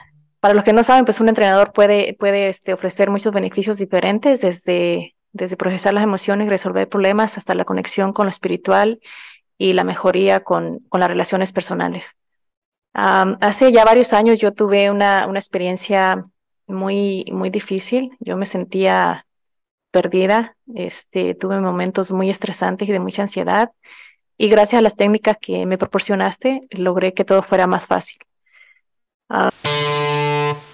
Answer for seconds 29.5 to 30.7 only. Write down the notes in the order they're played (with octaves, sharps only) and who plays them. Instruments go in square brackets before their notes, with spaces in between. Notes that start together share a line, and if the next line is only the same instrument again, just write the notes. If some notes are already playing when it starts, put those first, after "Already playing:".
[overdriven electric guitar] D3